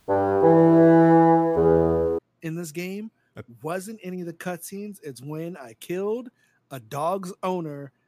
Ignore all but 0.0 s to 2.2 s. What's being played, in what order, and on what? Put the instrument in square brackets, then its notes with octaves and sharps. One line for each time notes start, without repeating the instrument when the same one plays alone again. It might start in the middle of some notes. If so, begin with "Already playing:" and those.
[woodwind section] G2
E3
E2